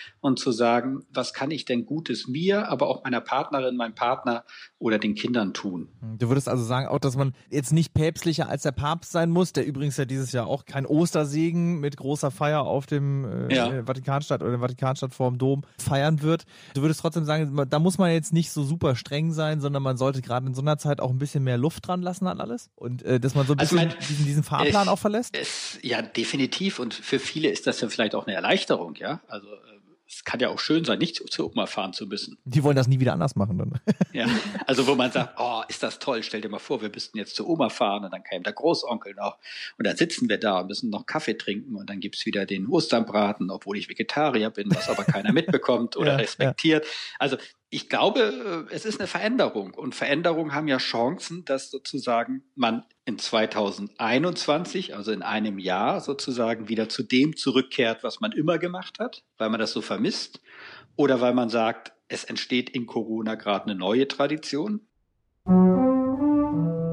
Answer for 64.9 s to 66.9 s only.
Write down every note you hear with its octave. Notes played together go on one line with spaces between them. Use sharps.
F#3
C4
D4
E3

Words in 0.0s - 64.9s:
und zu sagen, was kann ich denn Gutes mir, aber auch meiner Partnerin, meinem Partner oder den Kindern tun. Du würdest also sagen auch, dass man jetzt nicht päpstlicher als der Papst sein muss, der übrigens ja dieses Jahr auch kein Ostersegen mit großer Feier auf dem äh, ja. Vatikanstadt oder der Vatikanstadt vor dem Dom feiern wird. Du würdest trotzdem sagen, da muss man jetzt nicht so super streng sein, sondern man sollte gerade in so einer Zeit auch ein bisschen mehr Luft dran lassen an alles und äh, dass man so ein also bisschen also mein, diesen, diesen Fahrplan es, auch verlässt. Es, ja, definitiv und für viele ist das ja vielleicht auch eine Erleichterung, ja. Also äh, es kann ja auch schön sein, nicht zur Oma fahren zu müssen. Die wollen das nie wieder anders machen dann. ja, also wo man sagt, oh, ist das toll, stell dir mal vor, wir müssten jetzt zur Oma fahren und dann käme der Großonkel noch und dann sitzen wir da und müssen noch Kaffee trinken und dann gibt's wieder den Osternbraten, obwohl ich Vegetarier bin, was aber keiner mitbekommt oder ja, respektiert. Ja. Also ich glaube, es ist eine Veränderung und Veränderungen haben ja Chancen, dass sozusagen man in 2021, also in einem Jahr sozusagen wieder zu dem zurückkehrt, was man immer gemacht hat, weil man das so vermisst oder weil man sagt, es entsteht in Corona gerade eine neue Tradition.